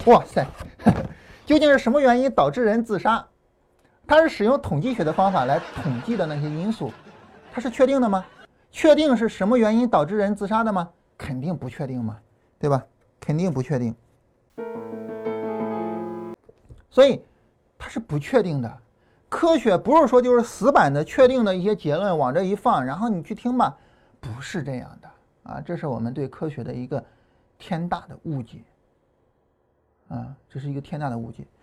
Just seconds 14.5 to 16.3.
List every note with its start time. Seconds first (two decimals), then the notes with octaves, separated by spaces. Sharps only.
14.58 A3 A#4
14.75 A2
14.92 A3
15.08 A3
15.25 A2 A4
15.43 A3 G#4
15.60 A2
15.71 F3 G#4
15.93 F3